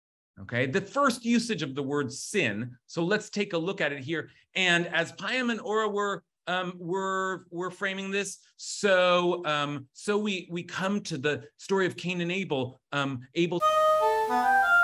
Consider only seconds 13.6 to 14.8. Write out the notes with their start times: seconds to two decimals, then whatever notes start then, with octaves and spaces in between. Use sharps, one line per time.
13.62 D#5
14.01 A4
14.29 B3
14.43 G5
14.62 F5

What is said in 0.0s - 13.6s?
Okay, the first usage of the word sin. So let's take a look at it here. And as Payam and Ora were um, we're we're framing this. So um, so we we come to the story of Cain and Abel, um, able